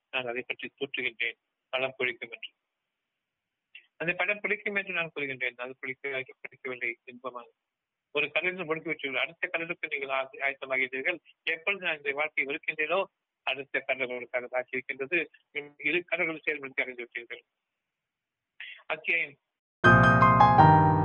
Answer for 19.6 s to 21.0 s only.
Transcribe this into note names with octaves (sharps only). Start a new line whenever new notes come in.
C2 A#2 F3 D#6 G6
D#6 G6
C6 D#6
G#5 C6
G2 D#3 G5 A#5